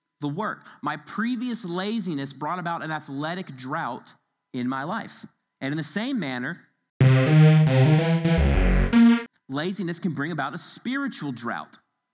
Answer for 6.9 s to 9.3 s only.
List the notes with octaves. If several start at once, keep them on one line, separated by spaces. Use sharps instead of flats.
C3
D#3
C3
D#3
E3
E3
C#2
F#1
A#3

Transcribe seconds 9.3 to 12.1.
laziness can bring about a spiritual drought